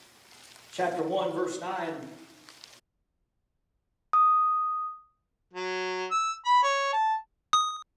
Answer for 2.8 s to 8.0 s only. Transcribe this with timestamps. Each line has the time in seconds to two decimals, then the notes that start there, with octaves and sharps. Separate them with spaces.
4.13 D#6
5.53 F#3
6.11 E6
6.45 B5
6.63 C#5
6.93 A5
7.53 D#6